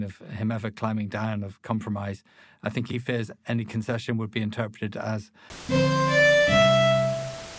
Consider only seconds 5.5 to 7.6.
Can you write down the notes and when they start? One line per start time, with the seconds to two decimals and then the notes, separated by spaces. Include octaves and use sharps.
5.69 D3 F3 C4 C5
6.09 D5
6.48 C3 G3 D4 E5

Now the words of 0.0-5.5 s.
of him ever climbing down of compromise. I think he fears any concession would be interpreted as